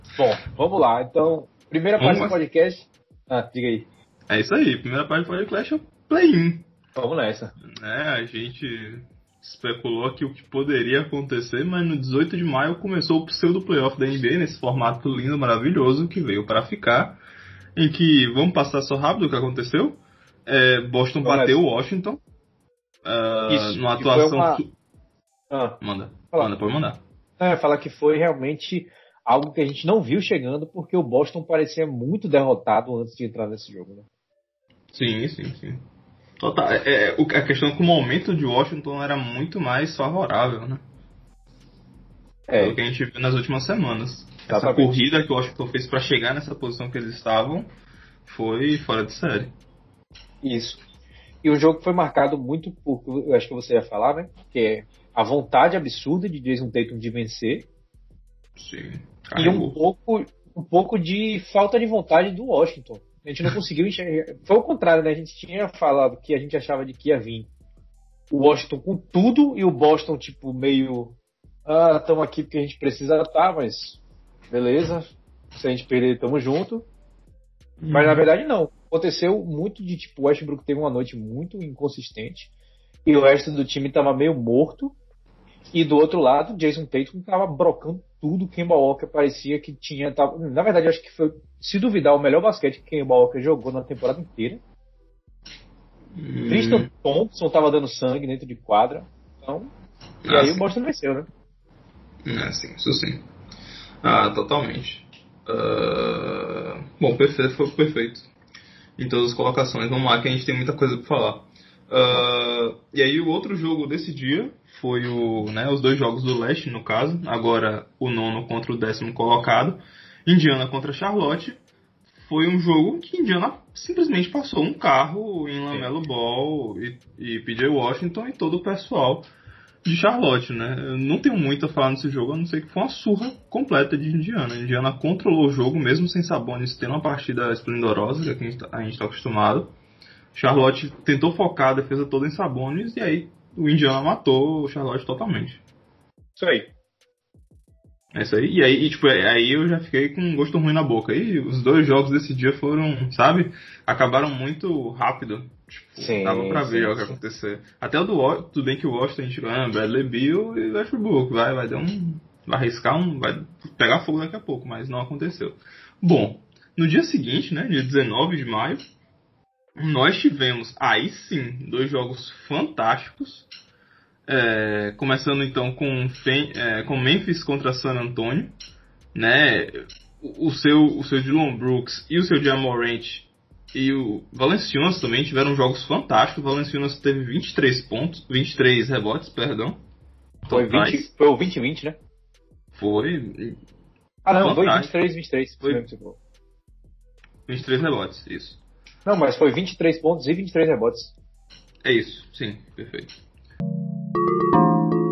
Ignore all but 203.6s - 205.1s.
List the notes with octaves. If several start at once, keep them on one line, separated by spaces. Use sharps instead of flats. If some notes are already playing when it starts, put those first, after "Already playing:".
Already playing: D3 F3 G#3
F4
F#4
F4
E3 A3 D4 E4
F4